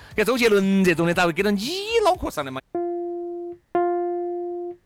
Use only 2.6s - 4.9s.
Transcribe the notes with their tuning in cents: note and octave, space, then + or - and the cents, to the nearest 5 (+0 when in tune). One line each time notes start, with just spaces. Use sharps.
F4 -10
F4 +5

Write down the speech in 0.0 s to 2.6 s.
给周杰伦这种的，咋会给到你脑壳上的嘛？